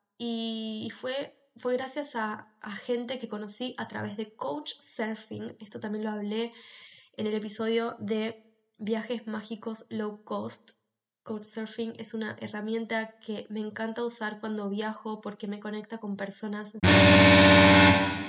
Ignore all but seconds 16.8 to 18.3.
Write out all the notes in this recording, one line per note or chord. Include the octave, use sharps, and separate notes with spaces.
F#2 D4